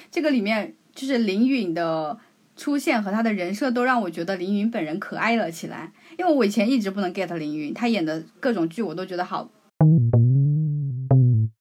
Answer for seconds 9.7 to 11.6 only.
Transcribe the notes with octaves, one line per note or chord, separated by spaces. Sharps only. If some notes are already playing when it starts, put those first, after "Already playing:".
D#3
E3
B2
A#2
A#2
B2
C3
C#3
D3
D#3
D3
C#3
B2
C3
C3
B2
A2